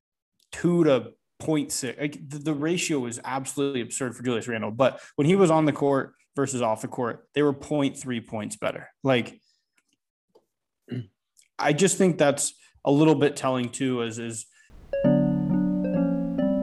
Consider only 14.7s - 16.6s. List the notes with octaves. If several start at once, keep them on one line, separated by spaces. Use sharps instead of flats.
C#5
D3 F#3 B3 D4 D5
F#3 B3 D4
C5
F3 A#3 C#4 C#5
G3 C4 D5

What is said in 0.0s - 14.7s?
two to 0.6. Like the, the ratio is absolutely absurd for Julius Randle. But when he was on the court versus off the court, they were 0.3 points better. Like I just think that's a little bit telling too, is is